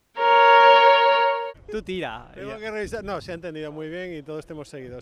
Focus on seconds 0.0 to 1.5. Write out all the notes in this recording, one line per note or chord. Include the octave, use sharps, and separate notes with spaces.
A#4 C#5